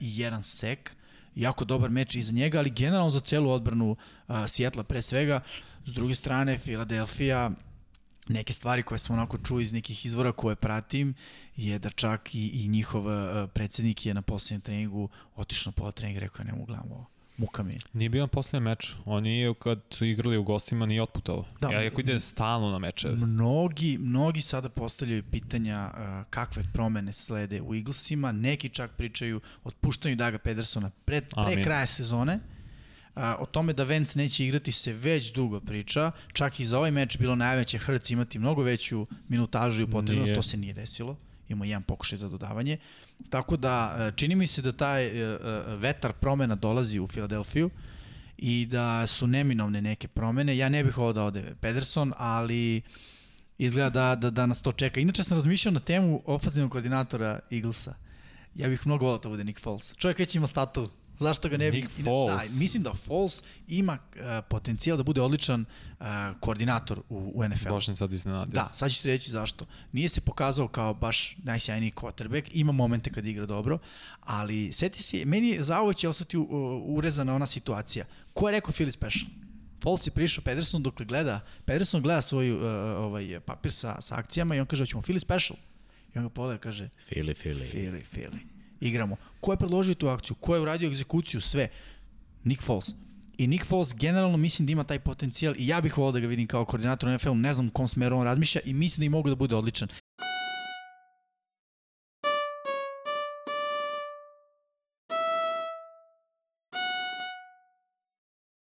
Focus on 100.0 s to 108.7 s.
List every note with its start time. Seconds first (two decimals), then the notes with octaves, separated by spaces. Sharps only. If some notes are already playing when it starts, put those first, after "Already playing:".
100.19 F#5
102.24 D5
102.65 C#5
103.06 D5
103.47 D5
105.10 E5
106.74 F#5